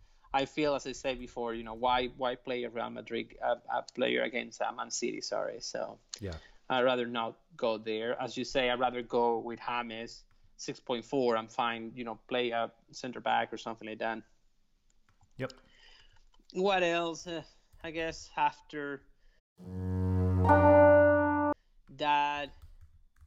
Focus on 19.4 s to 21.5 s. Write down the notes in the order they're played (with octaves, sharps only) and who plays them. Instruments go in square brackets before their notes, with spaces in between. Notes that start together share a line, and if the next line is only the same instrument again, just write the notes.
[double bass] F#2
[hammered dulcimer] D4 G5 A#5